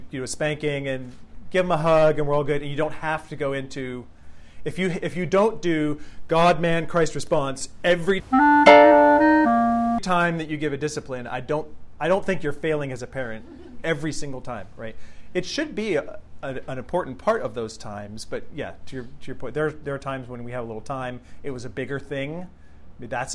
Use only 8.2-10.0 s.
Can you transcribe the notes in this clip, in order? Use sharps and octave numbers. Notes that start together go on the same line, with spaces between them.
C4
D4
D4 A4 D5 F5 A#5
D#4
D4
D#4
A#3